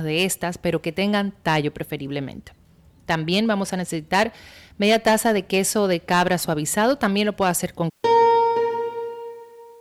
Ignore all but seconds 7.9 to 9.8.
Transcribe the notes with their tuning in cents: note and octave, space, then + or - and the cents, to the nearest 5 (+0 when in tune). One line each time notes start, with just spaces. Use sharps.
A#4 -15
A#4 +5